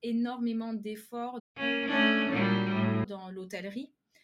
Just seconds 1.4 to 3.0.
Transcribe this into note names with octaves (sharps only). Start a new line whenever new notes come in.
A#3 C#4
A3 C#4 D4
A#2 F#3 G3
A2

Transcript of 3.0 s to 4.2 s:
dans l'hôtellerie